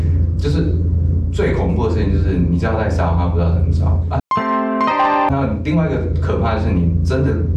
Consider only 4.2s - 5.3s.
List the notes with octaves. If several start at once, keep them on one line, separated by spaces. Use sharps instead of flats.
C6
A3 C4 G4
C6
D4 G4 C5 D#5 A#5
G5
A5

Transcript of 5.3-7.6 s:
然后另外一个可怕的是，你真的